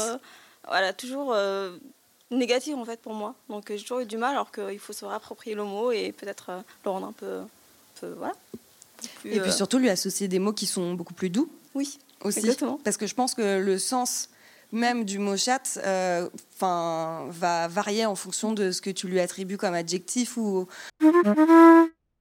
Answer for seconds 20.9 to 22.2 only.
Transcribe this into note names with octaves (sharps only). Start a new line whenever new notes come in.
D#4
F4
G#3
D#4
E4